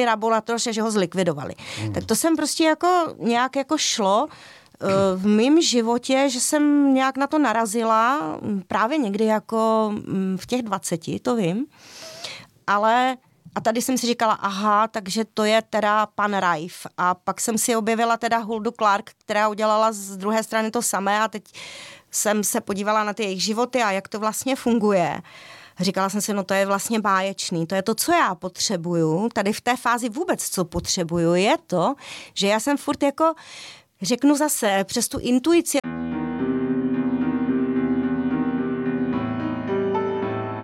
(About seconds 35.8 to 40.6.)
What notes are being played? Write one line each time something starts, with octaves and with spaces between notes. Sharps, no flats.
E2
D#3
C3
E2
E2
D#3
C3
E2
E2
D#3
C3
E2
A2
D#4
G3
A4
A2